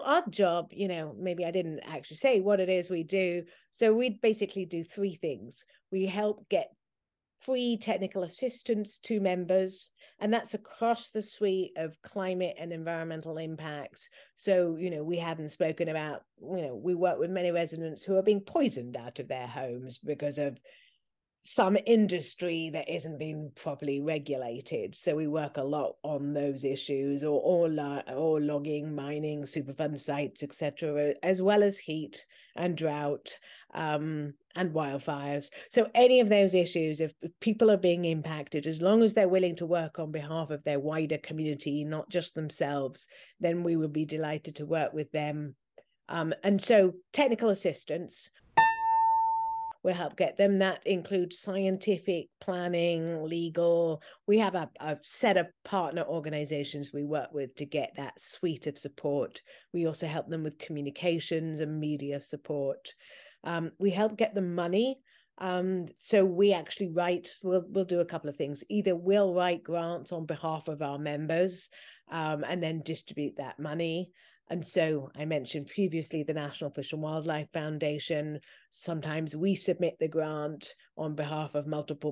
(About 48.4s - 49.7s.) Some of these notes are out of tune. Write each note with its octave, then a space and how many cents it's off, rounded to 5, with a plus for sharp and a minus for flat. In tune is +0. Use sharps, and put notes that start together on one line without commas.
A5 +35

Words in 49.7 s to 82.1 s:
will help get them. That includes scientific planning, legal. We have a, a, set of partner organizations we work with to get that suite of support. We also help them with communications and media support. Um, we help get them money. Um, so we actually write, we'll, we'll do a couple of things. Either we'll write grants on behalf of our members um, and then distribute that money. And so I mentioned previously the National Fish and Wildlife Foundation. Sometimes we submit the grant on behalf of multiple